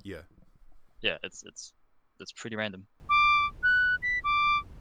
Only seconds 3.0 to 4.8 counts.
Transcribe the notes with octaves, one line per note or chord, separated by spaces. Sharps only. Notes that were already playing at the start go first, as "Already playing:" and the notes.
D6
F#6
B6
D6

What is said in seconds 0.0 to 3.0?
Yeah. Yeah, it's it's it's pretty random.